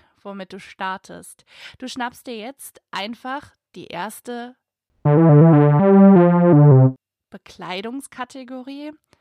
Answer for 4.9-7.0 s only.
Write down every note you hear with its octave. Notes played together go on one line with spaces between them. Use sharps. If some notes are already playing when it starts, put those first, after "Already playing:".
D3
E3
D3
E3
D3
G3
F3
D3
C3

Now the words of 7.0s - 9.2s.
Bekleidungskategorie